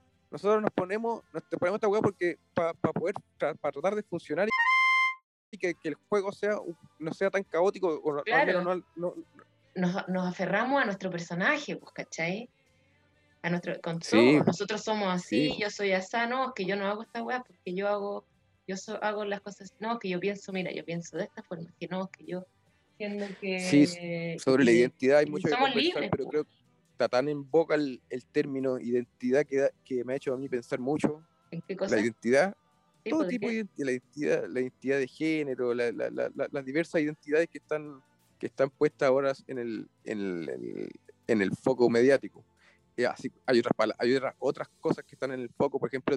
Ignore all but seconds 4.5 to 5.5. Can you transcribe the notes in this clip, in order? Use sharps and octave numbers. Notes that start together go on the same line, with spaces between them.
C6
A#5
C6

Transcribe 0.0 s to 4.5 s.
Nosotros nos ponemos, nos ponemos esta hueá porque para poder tra- para tratar de funcionar